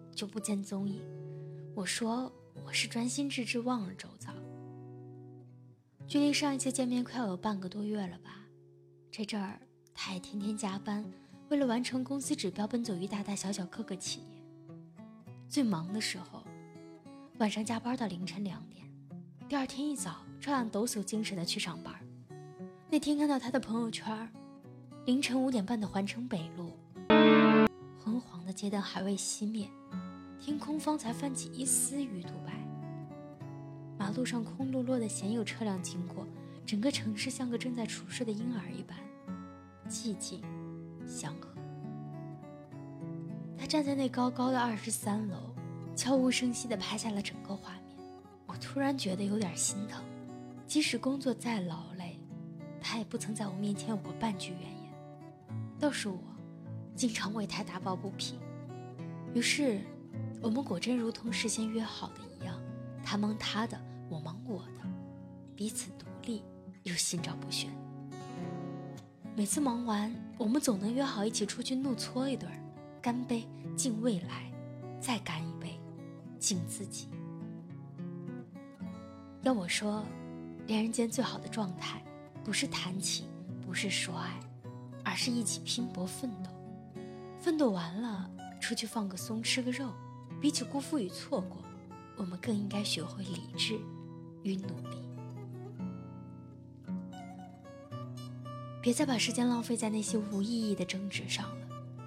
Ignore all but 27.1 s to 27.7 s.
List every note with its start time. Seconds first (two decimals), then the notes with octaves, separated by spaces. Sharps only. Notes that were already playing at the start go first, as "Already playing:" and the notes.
Already playing: D3 A3 D4 D#4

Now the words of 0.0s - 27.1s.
就不见踪影，我说我是专心致志忘了周遭。距离上一次见面快要有半个多月了吧？这阵儿他也天天加班，为了完成公司指标，奔走于大大小小各个企业。最忙的时候，晚上加班到凌晨两点，第二天一早照样抖擞精神的去上班。那天看到他的朋友圈，凌晨五点半的环城北路，